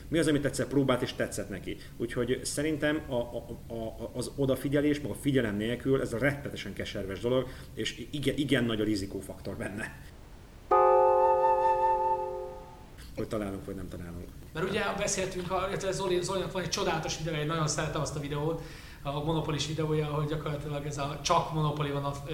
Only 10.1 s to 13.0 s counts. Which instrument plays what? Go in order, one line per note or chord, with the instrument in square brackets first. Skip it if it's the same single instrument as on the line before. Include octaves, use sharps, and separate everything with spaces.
[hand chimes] F#4 G#4 C5 [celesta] F#5 G#5 D#6 [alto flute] A5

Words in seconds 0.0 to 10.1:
Mi az, amit egyszer próbált és tetszett neki? Úgyhogy szerintem a, a, a, az odafigyelés, meg a figyelem nélkül ez a rettetesen keserves dolog, és igen, igen nagy a rizikófaktor benne